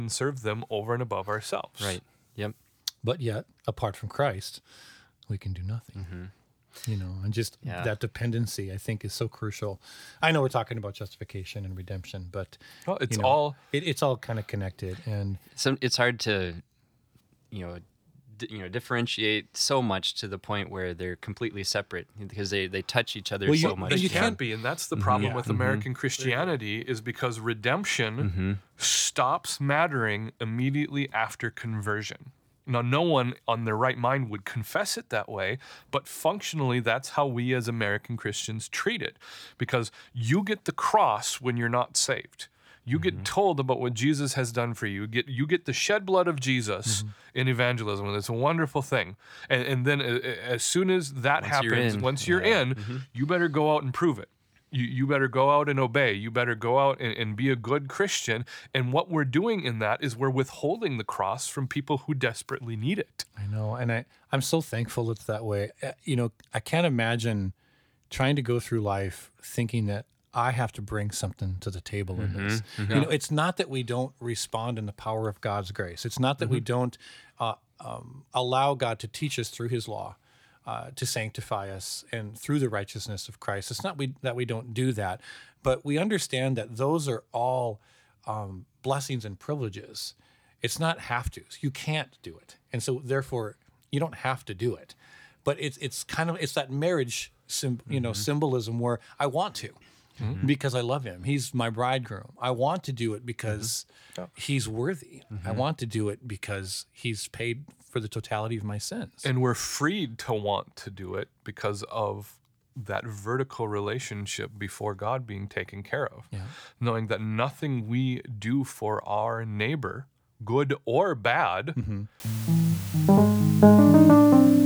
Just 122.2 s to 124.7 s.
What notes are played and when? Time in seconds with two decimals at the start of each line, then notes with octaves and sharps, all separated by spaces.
122.25 A2
122.48 E3
122.71 G2
122.94 D#3
123.09 G3
123.17 G#2 G#3
123.40 D#3
123.63 G#2 G#3
123.79 D4
123.86 E3
123.94 D#4
124.09 A2 D4
124.32 F3 C4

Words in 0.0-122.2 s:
and serve them over and above ourselves. Right. Yep. But yet, apart from Christ, we can do nothing. Mm-hmm. You know, and just Yeah. that dependency, I think, is so crucial. I know we're talking about justification and redemption, but Well, it's you know, all it, it's all kind of connected. And Some it's hard to, you know, d- you know, differentiate so much to the point where they're completely separate because they they touch each other Well, you- so much. They you can't can't- be, and that's the mm-hmm. problem Yeah. with mm-hmm. American Christianity is because redemption stops mattering immediately after conversion. Now, no one on their right mind would confess it that way, but functionally, that's how we as American Christians treat it, because you get the cross when you're not saved. You get told about what Jesus has done for you. You get you get the shed blood of Jesus in evangelism, and it's a wonderful thing. And, and then, uh, uh, as soon as that Once you're happens, in. once you're in, you better go out and prove it. You, you better go out and obey. You better go out and, and be a good Christian. And what we're doing in that is we're withholding the cross from people who desperately need it. I know, and I I'm so thankful it's that way. Uh, You know, I can't imagine trying to go through life thinking that I have to bring something to the table in this. You know, it's not that we don't respond in the power of God's grace. It's not that we don't uh, um, allow God to teach us through His law, uh, to sanctify us, and through the righteousness of Christ. It's not we, that we don't do that, but we understand that those are all um, blessings and privileges. It's not have tos. You can't do it, and so therefore you don't have to do it. But it's it's kind of it's that marriage, sim, you know, symbolism where I want to because I love him. He's my bridegroom. I want to do it because he's worthy. I want to do it because he's paid for the totality of my sins. And we're freed to want to do it because of that vertical relationship before God being taken care of. Knowing that nothing we do for our neighbor, good or bad,